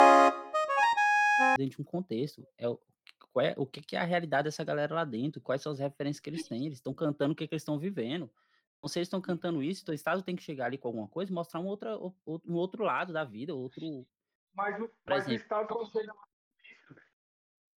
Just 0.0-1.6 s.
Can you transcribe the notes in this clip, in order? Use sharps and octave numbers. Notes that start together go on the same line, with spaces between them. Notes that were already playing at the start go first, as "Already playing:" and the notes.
Already playing: C#4 F4 G#4 D#5
D#5
C#5
G#5
A#5
G#5
C4